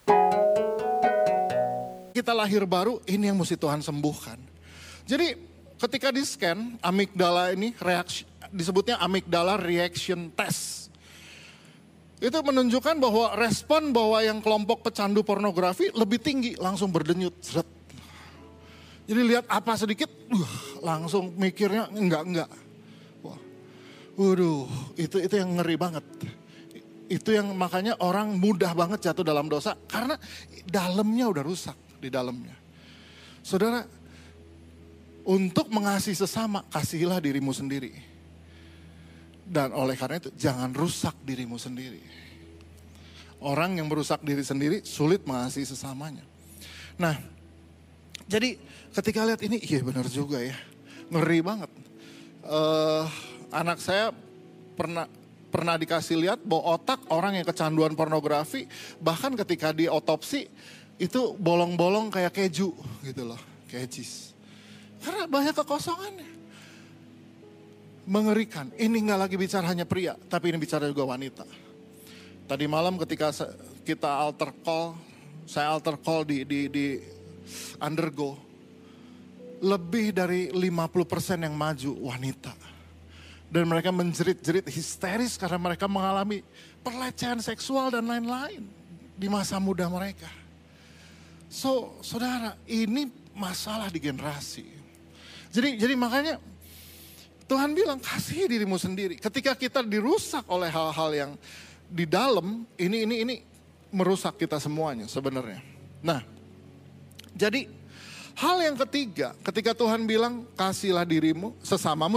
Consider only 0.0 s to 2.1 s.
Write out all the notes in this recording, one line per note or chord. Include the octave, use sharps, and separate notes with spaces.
F#3 G#4 D#5 G#5 B5
G#3
A3
B3
G#3 B4 D#5 F#5
F#3
B2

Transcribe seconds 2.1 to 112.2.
kita lahir baru, ini yang mesti Tuhan sembuhkan. Jadi ketika di scan, amigdala ini reaksi, disebutnya amigdala reaction test. Itu menunjukkan bahwa respon bahwa yang kelompok pecandu pornografi lebih tinggi, langsung berdenyut. Seret. Jadi lihat apa sedikit, uh, langsung mikirnya enggak enggak. Wah, waduh, itu itu yang ngeri banget. Itu yang makanya orang mudah banget jatuh dalam dosa karena dalamnya udah rusak di dalamnya. Saudara, untuk mengasihi sesama, kasihilah dirimu sendiri. Dan oleh karena itu, jangan rusak dirimu sendiri. Orang yang merusak diri sendiri sulit mengasihi sesamanya. Nah, jadi ketika lihat ini, iya benar juga ya. Ngeri banget. Uh, anak saya pernah pernah dikasih lihat bahwa otak orang yang kecanduan pornografi bahkan ketika di otopsi itu bolong-bolong kayak keju gitu loh, kayak cheese. Karena banyak kekosongannya. Mengerikan. Ini nggak lagi bicara hanya pria, tapi ini bicara juga wanita. Tadi malam ketika kita alter call, saya alter call di di di undergo lebih dari 50% yang maju wanita dan mereka menjerit-jerit histeris karena mereka mengalami pelecehan seksual dan lain-lain di masa muda mereka. So, saudara, ini masalah di generasi. Jadi, jadi makanya Tuhan bilang kasih dirimu sendiri. Ketika kita dirusak oleh hal-hal yang di dalam, ini ini ini merusak kita semuanya sebenarnya. Nah, jadi Hal yang ketiga, ketika Tuhan bilang kasihlah dirimu, sesamamu